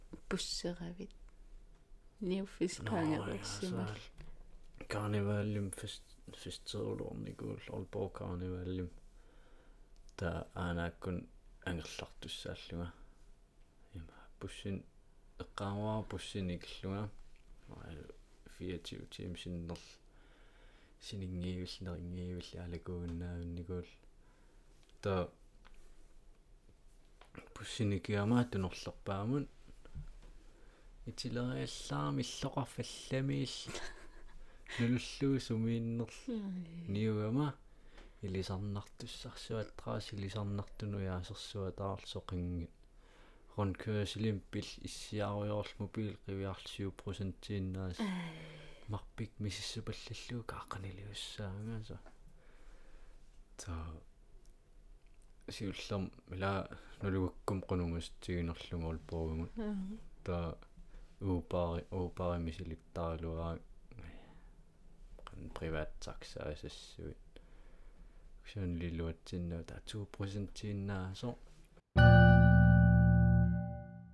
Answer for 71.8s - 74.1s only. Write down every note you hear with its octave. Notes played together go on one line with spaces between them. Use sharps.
D2 A#2 F3 D5 G5 F#6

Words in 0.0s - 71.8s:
буссеравит. Неуфис кангерсимал. карниваллим фест фестерулорникуул олбоо карниваллим та анааккун ангерлартуссааллуга. Има буссин эққаамаа буссиникиллуга 24 тим синнерл синингиивиллнерингиивилли алагууннаавинникуул та буссиникиамаа тунерлерпаамун итилериаллаарми иллоқарфалламиил нуллуу сумииннерл ниугама илисарнартуссарсуаттраас илисарнартуну яасерсуатаарлсоқингит пил иссиаруйорл мобил процентииннаас марпик миссипаллиллуу кааққанилиуссаангааса та сиуллам мила нулугаккум qunungastiginerlungu ulpuugumun та уупари уупари мисилиттаралуаа kan privat taxa ассассуит ксэн лилуатсиннаа та 2% со